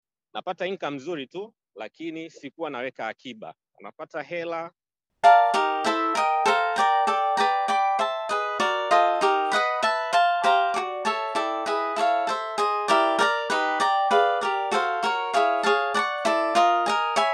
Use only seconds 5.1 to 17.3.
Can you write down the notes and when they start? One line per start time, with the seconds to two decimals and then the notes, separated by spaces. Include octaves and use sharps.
5.24 A#4 D5 F5 A5
5.54 D#4 G4 A#4
5.84 E4 A4 C5 E5
6.15 A#4 D#5 G5
6.46 A4 C5 F5 A#5
6.76 A#4 D5 G5 A#5
7.07 A4 D5 G5
7.37 B4 D5 G5 A#5
7.68 D5 G5 B5 D6
7.99 C5 E5 A5
8.29 G#4 B4 D#5
8.60 F#4 A#4 D5
8.91 F4 A4 C5 D#5
9.21 D#4 G4 A#4
9.52 B4 D#5 F#5 B5
9.83 B4 E5 A5
10.13 C5 F5 A5
10.44 G4 C5 F5 A#5
10.74 F#4 A4 D5
11.05 A4 C#5 E5 A5
11.35 E4 A4 D5 G5
11.66 E4 G#4 B4 D#5
11.96 E4 A4 C#5 F5
12.27 A4 C5 E5
12.58 G#4 C5 D#5
12.88 E4 G4 A#4 D5
13.19 A#4 D5 G5 A#5
13.50 D#4 G4 B4
13.80 D5 G5 A#5
14.11 G#4 B4 D5 F5
14.41 G4 A#4 D5
14.71 F#4 A4 C5 F5
15.03 F#4 A#4 C#5
15.34 E4 G#4 C#5 F5
15.63 G#4 C#5 F5 A5
15.94 D5 F#5 A5 C#6
16.25 E4 A4 D5
16.55 F4 A#4 D#5
16.86 A#4 D#5 G#5
17.16 C#5 E5 G#5 B5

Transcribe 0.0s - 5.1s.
napata income nzuri tu, lakini sikuwa naweka akiba. Unapata hela,